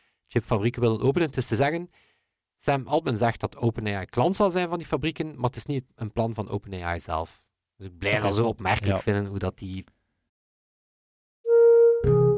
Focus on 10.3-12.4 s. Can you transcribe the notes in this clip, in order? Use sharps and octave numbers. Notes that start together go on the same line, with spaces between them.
A#4
C3 E3 G#4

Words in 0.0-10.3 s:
chipfabrieken willen openen. Het is te zeggen, Sam Altman zegt dat OpenAI klant zal zijn van die fabrieken, maar het is niet een plan van OpenAI zelf. Dus ik blijf dat zo opmerkelijk Ja. vinden, hoe dat, die,